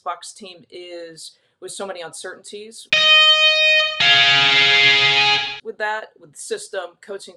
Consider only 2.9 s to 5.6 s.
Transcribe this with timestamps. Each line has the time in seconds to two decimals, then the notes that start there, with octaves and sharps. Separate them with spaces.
2.93 D#5
4.01 G#4 F5